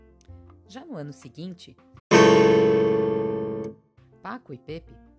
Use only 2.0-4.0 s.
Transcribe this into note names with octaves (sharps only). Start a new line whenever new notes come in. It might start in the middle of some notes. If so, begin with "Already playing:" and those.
C#2 F#2 A2 A3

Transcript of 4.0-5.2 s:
Paco e Pepe